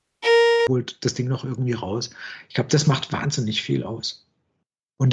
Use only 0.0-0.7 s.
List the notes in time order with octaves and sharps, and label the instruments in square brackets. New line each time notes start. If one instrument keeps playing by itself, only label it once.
[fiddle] A#4